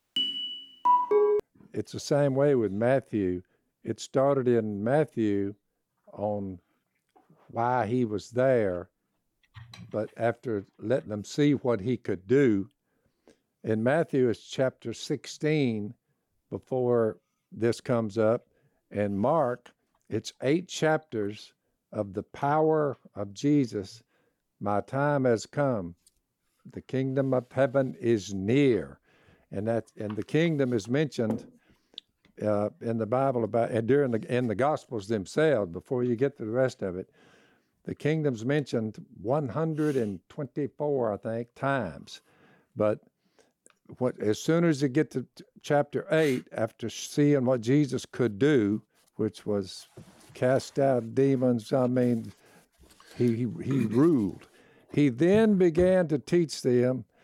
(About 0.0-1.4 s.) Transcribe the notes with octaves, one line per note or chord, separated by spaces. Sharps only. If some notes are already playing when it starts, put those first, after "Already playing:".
F#7
B5
G#4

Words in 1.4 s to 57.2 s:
it's the same way with Matthew. It started in Matthew on why he was there, but after letting them see what he could do, in Matthew it's chapter 16 before this comes up, and Mark it's eight chapters of the power of Jesus. My time has come. The kingdom of heaven is near, and that and the kingdom is mentioned uh, in the Bible about and during the in the Gospels themselves. Before you get to the rest of it, the kingdom's mentioned 124, I think, times. But what, as soon as you get to chapter 8, after seeing what Jesus could do, which was cast out demons, I mean, he, he, he ruled. He then began to teach them